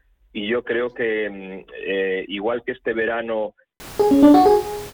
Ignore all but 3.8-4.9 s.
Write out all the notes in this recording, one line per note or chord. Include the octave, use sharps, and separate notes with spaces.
G#4
C#4
D4
F#4
G#4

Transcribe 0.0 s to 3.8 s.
Y yo creo que, mm, eh, igual que este verano,